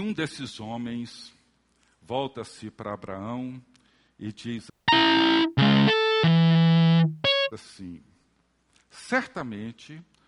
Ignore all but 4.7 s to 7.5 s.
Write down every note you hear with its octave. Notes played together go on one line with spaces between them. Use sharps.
E4 A#5
C#3 G#3
A4
E3
C#5